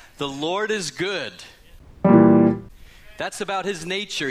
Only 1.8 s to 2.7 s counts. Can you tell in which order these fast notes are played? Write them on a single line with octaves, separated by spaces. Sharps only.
G3 A#2 E3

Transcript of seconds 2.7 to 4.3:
That's about his nature.